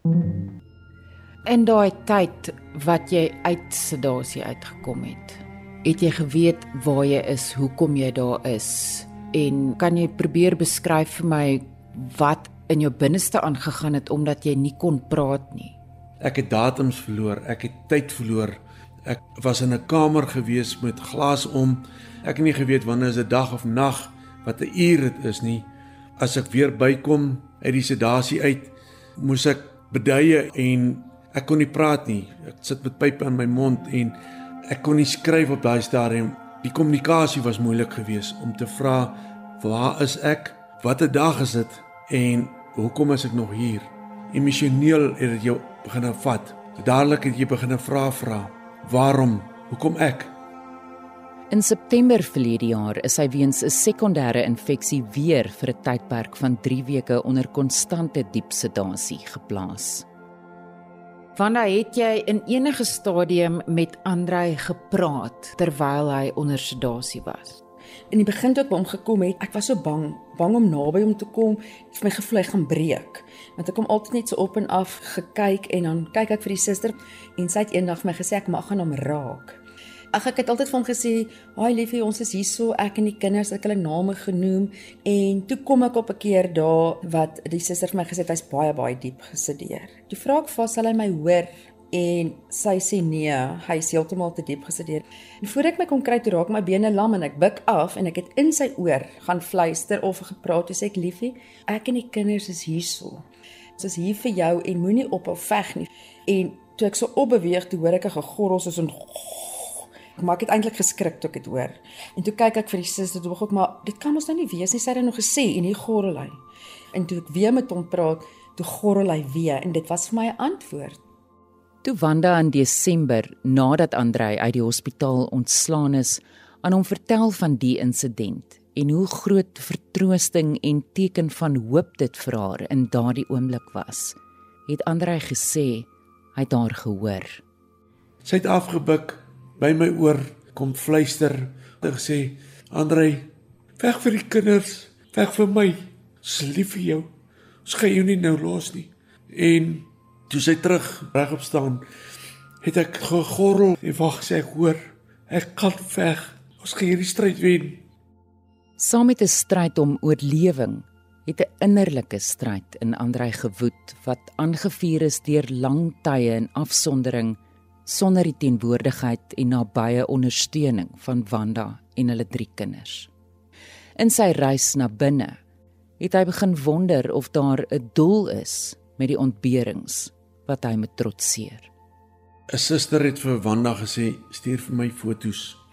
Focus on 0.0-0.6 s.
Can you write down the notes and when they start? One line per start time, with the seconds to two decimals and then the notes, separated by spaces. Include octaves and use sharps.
0.05 E3
0.14 F3
0.24 G2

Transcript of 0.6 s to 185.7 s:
En daai tyd wat jy uit sedasie uitgekom het, het jy geweet waar jy is, hoekom jy daar is? En kan jy probeer beskryf vir my wat in jou binneste aangegaan het omdat jy nie kon praat nie? Ek het datums verloor, ek het tyd verloor. Ek was in 'n kamer gewees met glas om. Ek het nie geweet wanneer is dit dag of nag, wat 'n uur dit is nie. As ek weer bykom uit die sedasie uit, moes ek beduie en ek kon nie praat nie. Ek sit met pype in my mond en ek kon nie skryf op daai stadium Die kommunikasie was moeilik geweest om te vra waar is ek? Watter dag is dit? En hoekom is ek nog hier? Emosioneel het dit jou begin vat. Dadelik het jy begin vra vra. Waarom? Hoekom ek? In September verlede jaar is hy weens 'n sekondêre infeksie weer vir 'n tydperk van 3 weke onder konstante diep sedasie geplaas. Wanda, het jy in enige stadium met Andrei gepraat terwyl hy onder sedasie was? In die begin toe ek by hom gekom het, ek was so bang, bang om naby hom te kom, het vir my gevoel hy gaan breek. Want ek kom altyd net so op en af gekyk en dan kyk ek vir die suster en sy het eendag vir my gesê ek mag aan hom raak. Ag ek het altyd hom gesê, "Haai liefie, ons is hierso, ek en die kinders, ek het hulle name genoem." En toe kom ek op 'n keer daar wat die suster vir my gesê het hy's baie baie diep gesedeer. Toe vra ek vir sal hy my hoor en sy sê nee, hy is heeltemal te diep gesedeer. En voor ek my kon kry toe raak my bene lam en ek buik af en ek het in sy oor gaan fluister of gepraat toe sê ek liefie, ek en die kinders is hierso. Ons is hier vir jou en moenie ophou veg nie. En toe ek so opbeweeg, toe hoor ek 'n gegorrel soos 'n maar ek het eintlik geskrik toe ek dit hoor. En toe kyk ek vir die suster toe ook maar dit kan ons nou nie wees nie, sy het nog gesê en hier gorrel hy. En toe ek weer met hom praat, toe gorrel hy weer en dit was vir my 'n antwoord. Toe Wanda in Desember nadat Andrei uit die hospitaal ontslaan is, aan hom vertel van die insident en hoe groot vertroosting en teken van hoop dit vir haar in daardie oomblik was, het Andrei gesê hy het haar gehoor. Sy het afgebuk by my oor kom fluister en gesê Andrei weg vir die kinders weg vir my. Ons lief vir jou. Ons gaan jou nie nou los nie. En toe sy terug regop staan het ek gegorrel en wag sê ek hoor ek kan veg ons gaan hierdie stryd wen. Saam met 'n stryd om oorlewing het 'n innerlike stryd in Andrei gewoed wat aangevuur is deur lang tye in afsondering sonder die teenwoordigheid en nabye ondersteuning van Wanda en hulle drie kinders. In sy reis na binne het hy begin wonder of daar 'n doel is met die ontberings wat hy met trotseer. 'n Suster het vir Wanda gesê: "Stuur vir my fotos